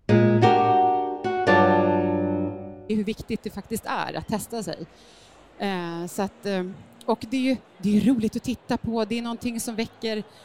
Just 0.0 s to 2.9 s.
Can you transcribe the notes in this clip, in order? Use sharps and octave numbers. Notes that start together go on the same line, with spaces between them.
A#2 G#3
D4 F#4 G4 A#4
F#4
G2 F#3 D4 F4 D5 A5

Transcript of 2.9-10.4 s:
är hur viktigt det faktiskt är att testa sig. Eh, så att, eh, och det är ju det är roligt att titta på, det är någonting som väcker